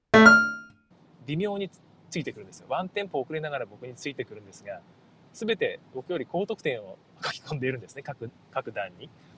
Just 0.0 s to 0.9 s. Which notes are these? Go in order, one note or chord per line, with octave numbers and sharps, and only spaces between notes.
A3
F6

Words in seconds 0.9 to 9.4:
微妙についてくるんですよ。ワンテンポ遅れながら僕についてくるんですが、全て僕より高得点を書き込んでいるんですね、各、各段に。